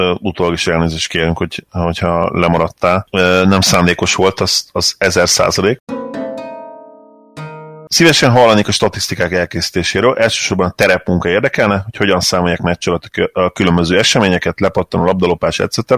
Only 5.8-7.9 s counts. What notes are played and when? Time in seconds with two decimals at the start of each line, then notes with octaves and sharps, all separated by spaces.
5.89 A#3 C4 C#4 B4
6.14 A3 C4 D4
6.37 D#4
7.37 D#3 D#4